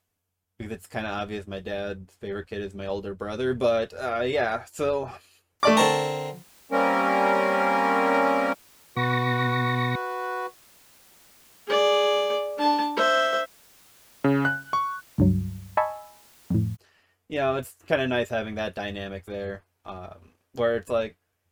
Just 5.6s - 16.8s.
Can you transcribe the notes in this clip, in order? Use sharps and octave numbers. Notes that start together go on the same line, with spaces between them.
A3 D5 D6
D3 C4 A#4 A5
G3 A#3 C4 C#4 A#4
B2 F#4 B4 C#6 A#6
G#4 D5
D4 A5
C5 E5
C#3
F#6
C#6
C#2 G2 F#3
D#5 G#5 A5 B5 C#6 E6
F2 A2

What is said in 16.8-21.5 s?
you know, it's kind of nice having that dynamic there, um, where it's like